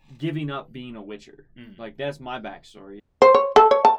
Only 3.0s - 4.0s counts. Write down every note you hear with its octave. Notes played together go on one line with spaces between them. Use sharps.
C5
C#5
A4
C#5
A5